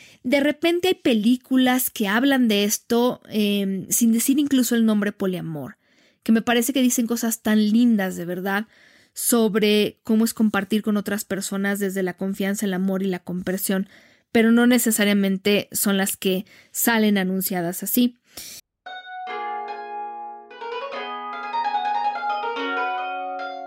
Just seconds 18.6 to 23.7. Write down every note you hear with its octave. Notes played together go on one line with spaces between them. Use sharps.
F#5
A#3 F4 G#4
G#5
B4
A#4
B4
C#5
B3 F4 G#4 D#5
F5
G#5
A#5
G#5
F#5
G#5
A#5
G#5
F5
D#5
A#4
C#4 F#4 A#4
B4
D#5
F5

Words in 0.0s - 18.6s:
De repente hay películas que hablan de esto em, sin decir incluso el nombre poliamor, que me parece que dicen cosas tan lindas de verdad sobre cómo es compartir con otras personas desde la confianza, el amor y la comprensión, pero no necesariamente son las que salen anunciadas así.